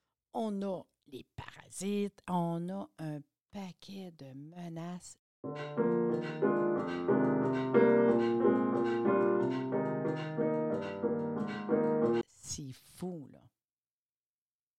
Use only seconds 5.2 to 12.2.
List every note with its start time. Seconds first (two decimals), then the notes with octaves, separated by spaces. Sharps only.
5.44 D3
5.77 F3 A#3
6.09 D#3
6.42 G#3 D4 F4
6.75 F2
7.08 C3 D#3 G#3 D4
7.42 C3
7.73 G3 A#3 D4
8.08 A#2
8.40 G#3 C4
8.72 A#2
9.05 G3 D4 F4
9.39 C3
9.72 D#3 G#3 D#4
10.05 D#3
10.37 A#3 D#4
10.70 G2
11.03 D#3 A#3
11.36 G#2
11.69 D#3 A#3 D#4
12.02 A#2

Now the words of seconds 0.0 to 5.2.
On a les parasites. On a un paquet de menaces.